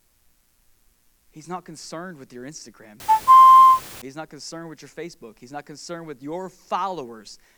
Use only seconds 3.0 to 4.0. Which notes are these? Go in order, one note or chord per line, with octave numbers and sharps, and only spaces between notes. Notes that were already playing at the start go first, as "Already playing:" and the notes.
A5
C6